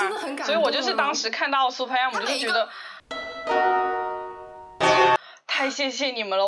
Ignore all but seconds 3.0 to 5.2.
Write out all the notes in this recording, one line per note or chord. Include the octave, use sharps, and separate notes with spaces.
E5
F#4 A#4 D#5
C3 F#4 D#5 A5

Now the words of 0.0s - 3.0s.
真的很感动所以我就是当时看到 Super M，我就觉得